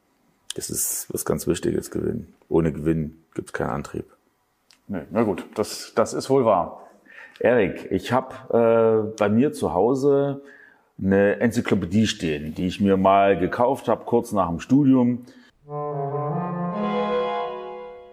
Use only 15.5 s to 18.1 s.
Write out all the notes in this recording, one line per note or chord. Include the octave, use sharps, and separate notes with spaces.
D3
C#3
C#3
D3
F3
F3
G#3 F#4 B4 F5 G#5